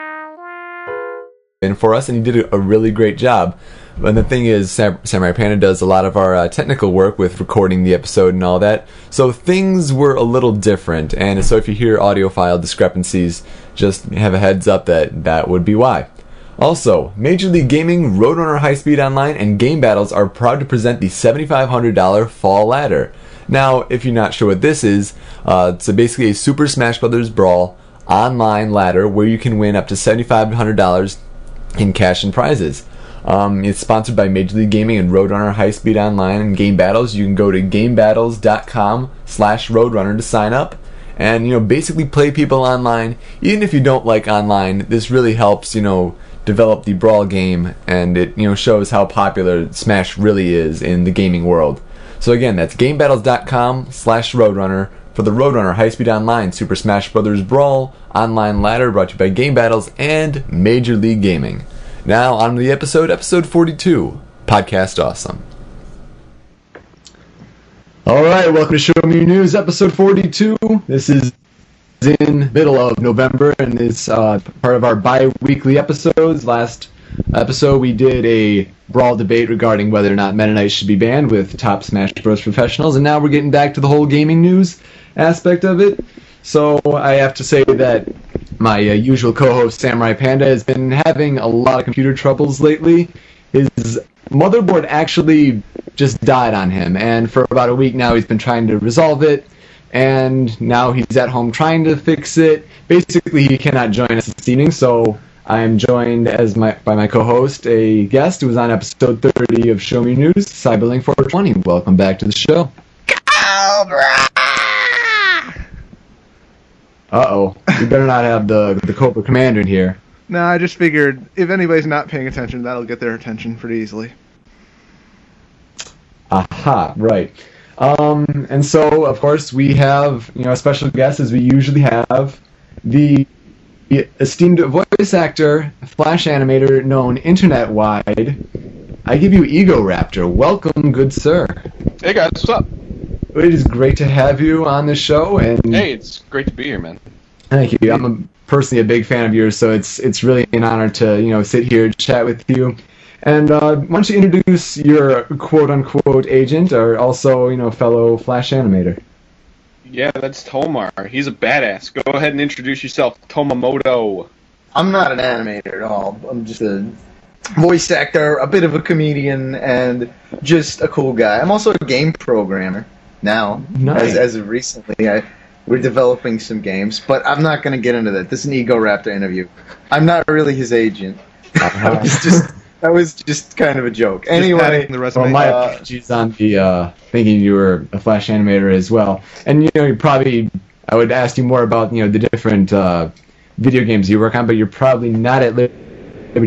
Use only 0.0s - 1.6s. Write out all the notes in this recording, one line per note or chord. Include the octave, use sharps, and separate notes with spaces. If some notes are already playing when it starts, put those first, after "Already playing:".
Already playing: D#4
F4
G#4 B4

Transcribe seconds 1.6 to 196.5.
in for us, and he did a, really great job. And the thing is, Sam- Samurai Panda does a lot of our uh, technical work with recording the episode and all that. So things were a little different, and so if you hear audio file discrepancies, just have a heads up that that would be why. Also, Major League Gaming, Roadrunner High Speed Online, and Game Battles are proud to present the $7,500 Fall Ladder. Now, if you're not sure what this is, uh, it's a basically a Super Smash Bros. Brawl online ladder where you can win up to $7,500 in cash and prizes. Um, it's sponsored by Major League Gaming and Roadrunner High Speed Online and Game Battles. You can go to gamebattles.com slash Roadrunner to sign up and, you know, basically play people online. Even if you don't like online, this really helps, you know, develop the Brawl game and it, you know, shows how popular Smash really is in the gaming world. So again, that's gamebattles.com slash Roadrunner for the Roadrunner High Speed Online Super Smash Bros. Brawl online ladder brought to you by Game Battles and Major League Gaming. Now on to the episode, episode 42, Podcast Awesome. All right, welcome to Show Me News, episode 42. This is in middle of November and it's uh, part of our bi-weekly episodes. Last episode we did a brawl debate regarding whether or not Meta Knight should be banned with top Smash Bros. professionals, and now we're getting back to the whole gaming news aspect of it. So I have to say that my uh, usual co-host Samurai Panda has been having a lot of computer troubles lately. His motherboard actually just died on him, and for about a week now he's been trying to resolve it. And now he's at home trying to fix it. Basically, he cannot join us this evening, so I am joined as my by my co-host, a guest who was on episode 30 of Show Me News, Cyberlink 420. Welcome back to the show. Cobra. Uh oh, we better not have the the Cobra Commander in here. No, I just figured if anybody's not paying attention, that'll get their attention pretty easily. Aha, right. Um, and so, of course, we have you know a special guest, as we usually have, the esteemed voice actor, flash animator known internet wide. I give you Ego Raptor. Welcome, good sir. Hey guys, what's up? It is great to have you on the show, and Hey, it's great to be here, man. Thank you. I'm a, personally a big fan of yours, so it's it's really an honor to you know sit here chat with you. And uh, why don't you introduce your quote unquote agent, or also you know fellow Flash animator? Yeah, that's Tomar. He's a badass. Go ahead and introduce yourself, Tomamoto. I'm not an animator at all. I'm just a voice actor, a bit of a comedian, and just a cool guy. I'm also a game programmer now. Nice. As, as of recently, I, we're developing some games, but I'm not going to get into that. This is an Ego Raptor interview. I'm not really his agent. that was just that was just kind of a joke. Anyway, padding the resume. Well, my Uh, apologies on the uh, thinking you were a Flash animator as well, and you know, you probably I would ask you more about you know the different uh, video games you work on, but you're probably not at liberty